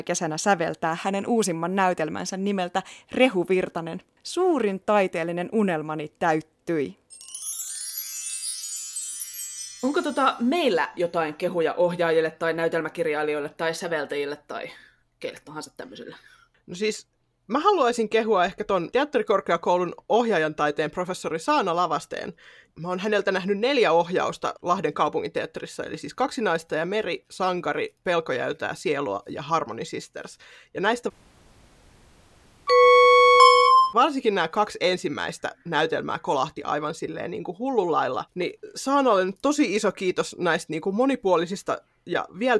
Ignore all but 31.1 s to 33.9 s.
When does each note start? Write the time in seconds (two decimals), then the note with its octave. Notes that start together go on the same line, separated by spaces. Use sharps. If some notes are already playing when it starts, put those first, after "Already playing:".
32.70 B4 C#6
33.40 C6